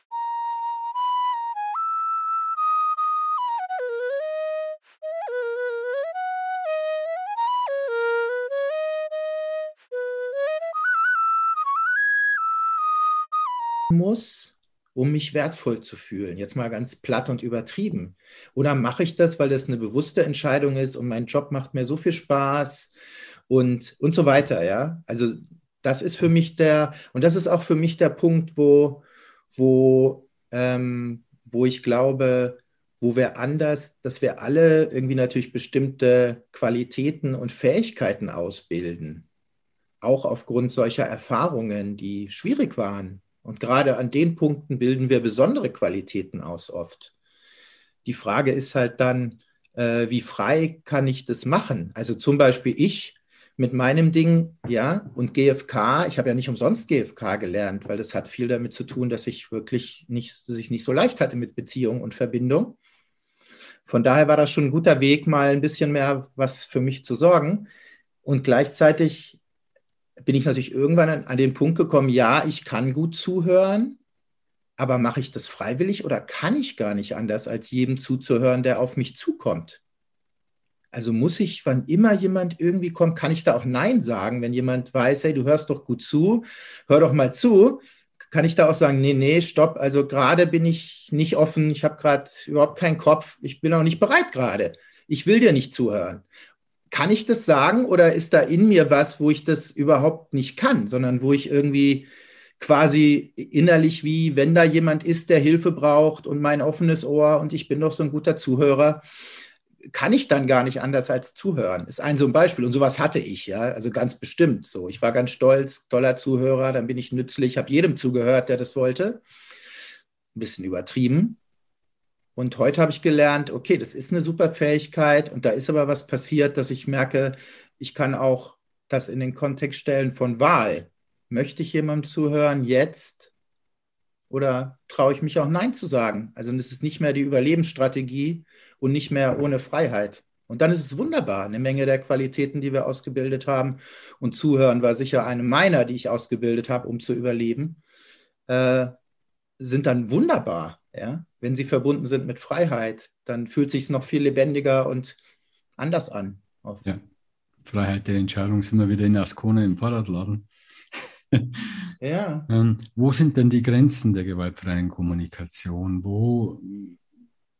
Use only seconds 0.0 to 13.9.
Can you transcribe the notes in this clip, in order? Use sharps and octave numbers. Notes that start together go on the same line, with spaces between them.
A#5
B5
A#5
G#5
E6
D#6
D#6
B5
A#5
F#5
F#5
B4
A#4
B4
C#5
D#5
D#5
E5
G#5
A#4
B4
A#4
B4
A#4
B4
C#5
E5
F#5
D#5
E5
F#5
G#5
A#5
B5
C#5
A#4
B4
C#5
D#5
D#5
B4
C#5
D#5
E5
D#6
F#6
E6
F#6
E6
D#6
C#6
E6
F#6
G#6
E6
D#6
D#6
B5
A#5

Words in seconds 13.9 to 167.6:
muss, um mich wertvoll zu fühlen. Jetzt mal ganz platt und übertrieben. Oder mache ich das, weil das eine bewusste Entscheidung ist und mein Job macht mir so viel Spaß und, und so weiter, ja. Also das ist für mich der, und das ist auch für mich der Punkt, wo, wo, ähm, wo ich glaube, wo wir anders, dass wir alle irgendwie natürlich bestimmte Qualitäten und Fähigkeiten ausbilden, auch aufgrund solcher Erfahrungen, die schwierig waren. Und gerade an den Punkten bilden wir besondere Qualitäten aus oft. Die Frage ist halt dann, äh, wie frei kann ich das machen? Also zum Beispiel ich mit meinem Ding, ja, und GFK, ich habe ja nicht umsonst GFK gelernt, weil das hat viel damit zu tun, dass ich wirklich nicht, dass ich nicht so leicht hatte mit Beziehung und Verbindung. Von daher war das schon ein guter Weg, mal ein bisschen mehr was für mich zu sorgen. Und gleichzeitig bin ich natürlich irgendwann an, an den Punkt gekommen, ja, ich kann gut zuhören, aber mache ich das freiwillig oder kann ich gar nicht anders, als jedem zuzuhören, der auf mich zukommt? Also muss ich, wann immer jemand irgendwie kommt, kann ich da auch Nein sagen, wenn jemand weiß, hey, du hörst doch gut zu, hör doch mal zu, kann ich da auch sagen, nee, nee, stopp, also gerade bin ich nicht offen, ich habe gerade überhaupt keinen Kopf, ich bin auch nicht bereit gerade, ich will dir nicht zuhören. Kann ich das sagen oder ist da in mir was, wo ich das überhaupt nicht kann, sondern wo ich irgendwie quasi innerlich wie, wenn da jemand ist, der Hilfe braucht und mein offenes Ohr und ich bin doch so ein guter Zuhörer, kann ich dann gar nicht anders als zuhören. Ist ein so ein Beispiel. Und sowas hatte ich, ja, also ganz bestimmt so. Ich war ganz stolz, toller Zuhörer, dann bin ich nützlich, habe jedem zugehört, der das wollte. Ein bisschen übertrieben. Und heute habe ich gelernt, okay, das ist eine super Fähigkeit und da ist aber was passiert, dass ich merke, ich kann auch das in den Kontext stellen von Wahl. Möchte ich jemandem zuhören jetzt oder traue ich mich auch Nein zu sagen? Also das ist nicht mehr die Überlebensstrategie, und nicht mehr ohne Freiheit. Und dann ist es wunderbar, eine Menge der Qualitäten, die wir ausgebildet haben. Und Zuhören war sicher eine meiner, die ich ausgebildet habe, um zu überleben, äh, sind dann wunderbar. Ja? Wenn sie verbunden sind mit Freiheit, dann fühlt sich noch viel lebendiger und anders an. Ja. Freiheit der Entscheidung sind wir wieder in Ascona im Fahrradladen. ja. Ähm, wo sind denn die Grenzen der gewaltfreien Kommunikation? Wo